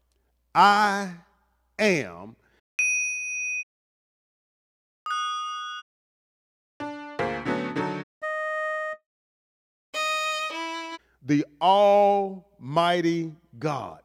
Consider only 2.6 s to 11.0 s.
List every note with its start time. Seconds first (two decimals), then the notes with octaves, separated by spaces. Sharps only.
2.79 D#7
5.06 D#6 F#6
6.80 D4
7.19 D2 A#3 F4 G#4 C5 B6
7.45 D3 F#3 A3 B3 C#4 F#4
7.76 D3 D#3 F#3 D#4 A4
8.22 D#5
9.94 D#5
10.52 E4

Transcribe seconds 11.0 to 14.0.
the Almighty God.